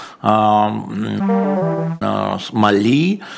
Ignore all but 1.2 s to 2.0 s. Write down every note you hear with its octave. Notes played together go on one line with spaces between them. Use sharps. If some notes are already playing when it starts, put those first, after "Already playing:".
Already playing: G3
A#3
D3
F#3
E3 G3
E3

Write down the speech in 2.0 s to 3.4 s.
Мали,